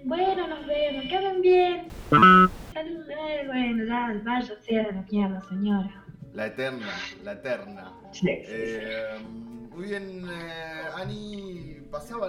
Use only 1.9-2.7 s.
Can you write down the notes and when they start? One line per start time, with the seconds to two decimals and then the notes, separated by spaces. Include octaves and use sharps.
2.12 D3
2.17 A2
2.22 F#3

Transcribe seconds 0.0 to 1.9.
Bueno, nos vemos. Que hagan bien.